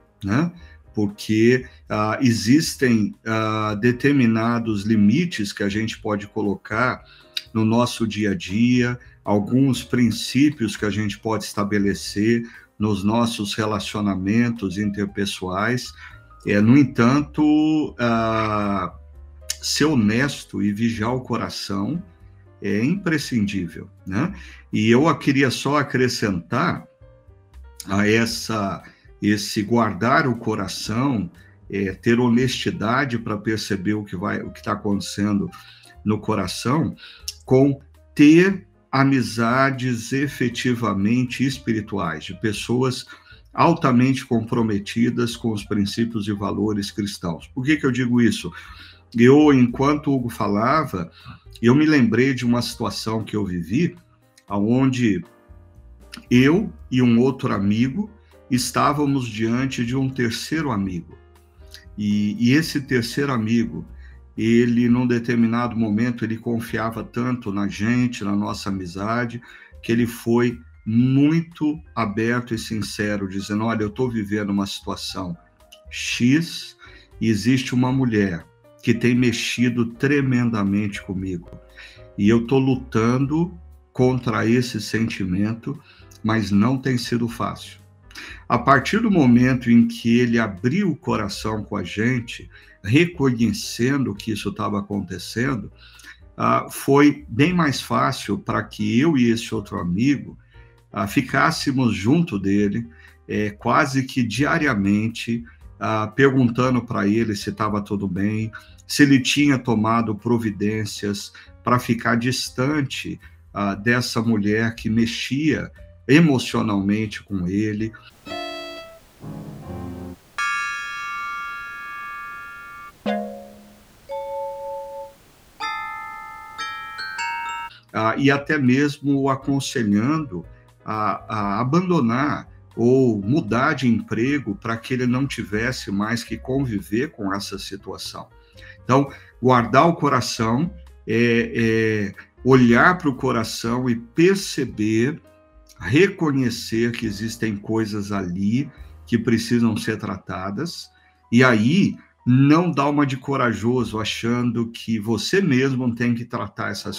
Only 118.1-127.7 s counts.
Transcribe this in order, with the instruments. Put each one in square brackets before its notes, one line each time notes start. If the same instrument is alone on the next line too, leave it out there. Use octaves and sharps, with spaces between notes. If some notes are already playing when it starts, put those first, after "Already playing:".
[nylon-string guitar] D4 F4 [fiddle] E5
[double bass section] G#1 G#2 C#3 E3
F2 A2 F#3 C4
[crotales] D6 F6 G#6 A6 C#7 D#7
[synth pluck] G#3 B4 C#5 D#5 F5
[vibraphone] C#5 A5
[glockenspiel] G#5 A5 D#6 E6 A6 C7
E6 G#6 A#6 D7 G7
F#6 G6
A#5 F#6 G#6 C#7 E7 F7
E6 F7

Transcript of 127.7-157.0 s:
uh, e até mesmo o aconselhando a, a abandonar ou mudar de emprego para que ele não tivesse mais que conviver com essa situação. Então, guardar o coração é, é olhar para o coração e perceber, reconhecer que existem coisas ali que precisam ser tratadas, e aí não dá uma de corajoso achando que você mesmo tem que tratar essas